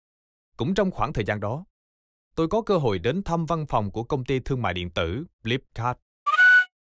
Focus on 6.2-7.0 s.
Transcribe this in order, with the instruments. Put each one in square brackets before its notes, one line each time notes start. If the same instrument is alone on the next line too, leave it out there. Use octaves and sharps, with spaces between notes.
[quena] D6
D#6
F#6